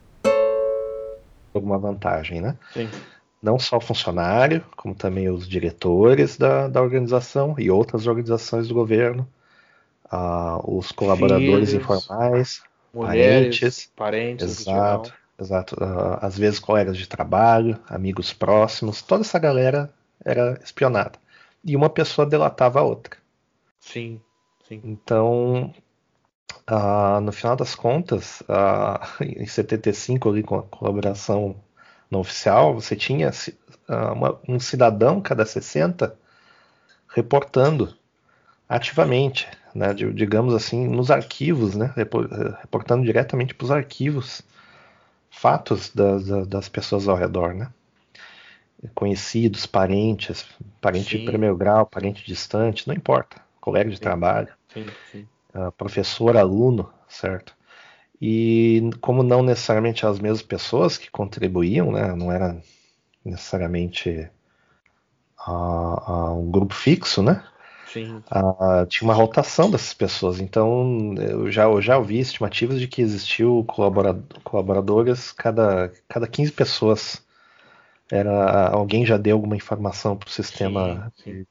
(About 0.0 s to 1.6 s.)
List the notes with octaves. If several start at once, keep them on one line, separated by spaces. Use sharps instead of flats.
A4 C5 C#5